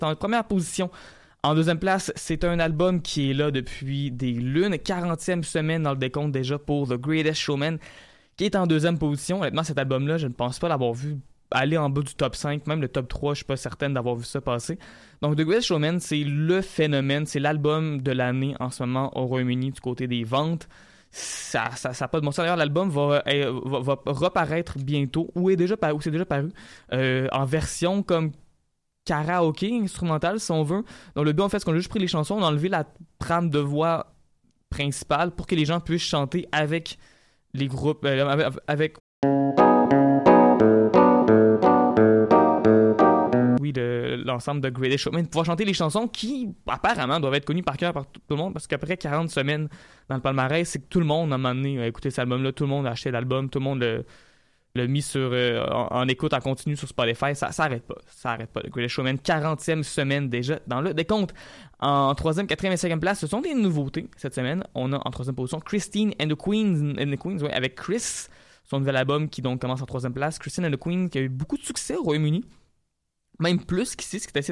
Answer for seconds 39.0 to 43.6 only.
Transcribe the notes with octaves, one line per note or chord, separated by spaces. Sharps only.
C#3
F#3 B3 D#4 G#4
C#3
F#3 B3 D#4 G#4
A2
F#3 B3 D4
A2
F#3 B3 D4
A2
F#3 A#3 D#4 G4
A2
F#3 A#3 D#4 G4
B2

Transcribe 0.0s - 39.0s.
est en première position En deuxième place, c'est un album qui est là depuis des lunes, 40e semaine dans le décompte déjà pour The Greatest Showman, qui est en deuxième position. Honnêtement, cet album-là, je ne pense pas l'avoir vu aller en bas du top 5, même le top 3, je suis pas certaine d'avoir vu ça passer. Donc The Greatest Showman, c'est le phénomène, c'est l'album de l'année en ce moment au Royaume-Uni du côté des ventes. Ça, ça, ça pas de bon sens. D'ailleurs, l'album va, euh, va, va reparaître bientôt, ou est déjà paru, ou c'est déjà paru, euh, en version comme karaoké instrumental, si on veut. Donc le but, en fait, c'est qu'on a juste pris les chansons, on a enlevé la trame de voix principale pour que les gens puissent chanter avec les groupes, euh, avec,